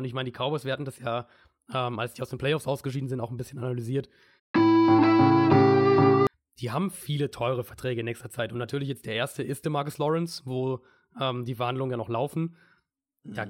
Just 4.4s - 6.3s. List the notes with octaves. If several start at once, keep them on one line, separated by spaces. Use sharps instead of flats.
A2 E4
A2
D4
E4
A2 C#3
A2 C#3 G4
A2 C#3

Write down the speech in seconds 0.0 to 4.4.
Und ich meine, die Cowboys, wir hatten das ja, ähm, als die aus den Playoffs ausgeschieden sind, auch ein bisschen analysiert.